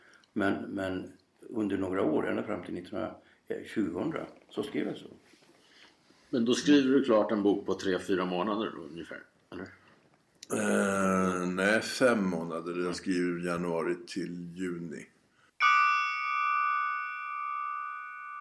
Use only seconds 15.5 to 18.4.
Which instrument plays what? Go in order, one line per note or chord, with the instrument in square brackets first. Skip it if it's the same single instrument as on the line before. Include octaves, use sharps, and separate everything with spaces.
[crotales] D6 D#6 F#6 C#7 D7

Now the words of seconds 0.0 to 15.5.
Men, men under några år, ända fram till 2000, så skrev jag så. Men då skriver du klart en bok på tre, fyra månader ungefär? Eller? Uh, nej, fem månader. Jag skriver januari till juni.